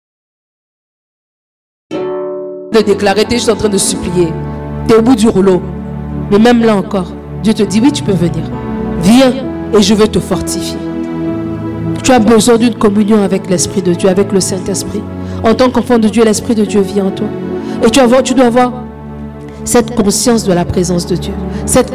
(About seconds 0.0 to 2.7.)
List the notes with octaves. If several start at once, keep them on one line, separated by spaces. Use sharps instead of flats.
D3 F#3 A4